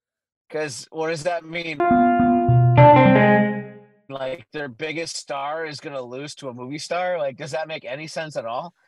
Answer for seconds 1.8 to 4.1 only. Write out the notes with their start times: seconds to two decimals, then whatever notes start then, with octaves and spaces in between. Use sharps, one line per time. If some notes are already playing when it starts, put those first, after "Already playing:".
Already playing: F4
1.91 B3
2.20 B3
2.48 B2
2.78 C3 D4
2.96 C4
3.05 G3
3.15 G#3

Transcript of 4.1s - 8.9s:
Like their biggest star is going to lose to a movie star? Like, does that make any sense at all?